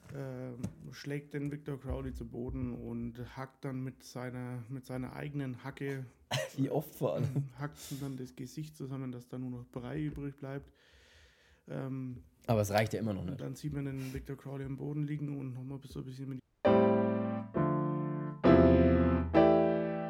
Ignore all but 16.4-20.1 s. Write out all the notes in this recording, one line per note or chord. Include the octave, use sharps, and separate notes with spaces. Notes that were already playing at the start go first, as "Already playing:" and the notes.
A2 G3 C4 G4 D5
D3 F3 A3
E2 C3 F3 C4 E4
E3 A3 E4 G4 D5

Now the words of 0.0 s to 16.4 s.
ähm, schlägt den Victor Crowley zu Boden und hackt dann mit seiner, mit seiner eigenen Hacke, Wie oft vor allem. hackt ihm dann das Gesicht zusammen, dass da nur noch Brei übrig bleibt. Ähm, Aber es reicht ja immer noch und nicht. dann sieht man den Victor Crowley am Boden liegen und nochmal so ein bisschen mit